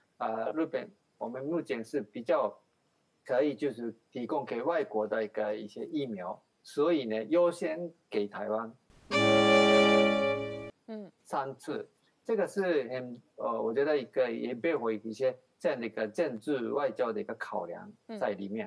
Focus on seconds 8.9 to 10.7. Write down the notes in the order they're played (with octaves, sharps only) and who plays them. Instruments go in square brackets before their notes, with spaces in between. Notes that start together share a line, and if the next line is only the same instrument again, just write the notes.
[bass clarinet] A2 [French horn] G#3 [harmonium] C#4 [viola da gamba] D5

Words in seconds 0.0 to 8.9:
呃，日本我们目前是比较可以就是提供给外国的一个一些疫苗，所以呢优先给台湾，